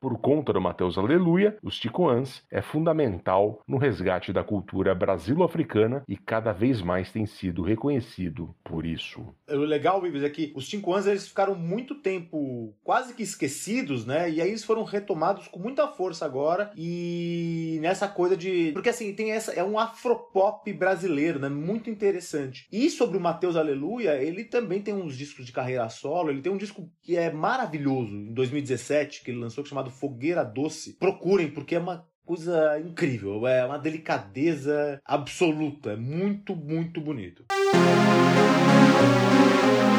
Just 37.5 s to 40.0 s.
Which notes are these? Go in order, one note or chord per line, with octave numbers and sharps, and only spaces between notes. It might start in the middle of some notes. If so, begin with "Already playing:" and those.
Already playing: G4
C3 F3 G#3 F4
C#3 F3 G#3 C4
C#4
B2 G3 C#4
C4
B2 G#3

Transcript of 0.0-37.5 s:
Por conta do Mateus Aleluia, os Ticoãs é fundamental no resgate da cultura brasilo-africana e cada vez mais tem sido reconhecido por isso. O legal, Vives, é que os anos eles ficaram muito tempo quase que esquecidos, né? E aí eles foram retomados com muita força agora e nessa coisa de. Porque assim, tem essa. É um afropop brasileiro, né? Muito interessante. E sobre o Mateus Aleluia, ele também tem uns discos de carreira solo. Ele tem um disco que é maravilhoso, em 2017, que ele lançou, chamado Fogueira Doce. Procurem, porque é uma coisa incrível, é uma delicadeza absoluta, é muito, muito bonito.